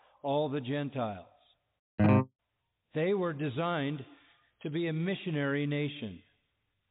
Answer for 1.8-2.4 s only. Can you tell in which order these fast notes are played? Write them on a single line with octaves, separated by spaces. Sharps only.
G#2 D#3 C3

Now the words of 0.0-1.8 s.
all the Gentiles.